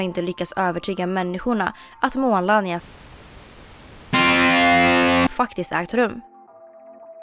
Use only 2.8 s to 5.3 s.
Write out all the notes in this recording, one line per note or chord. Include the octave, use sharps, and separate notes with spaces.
C4 F4